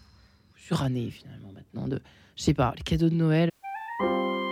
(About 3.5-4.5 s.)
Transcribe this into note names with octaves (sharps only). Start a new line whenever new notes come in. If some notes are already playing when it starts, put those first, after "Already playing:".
G5
A5
A#5
G3 C4 F4 C6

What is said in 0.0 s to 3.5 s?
suranné finalement maintenant de, je sais pas, les cadeaux de Noël.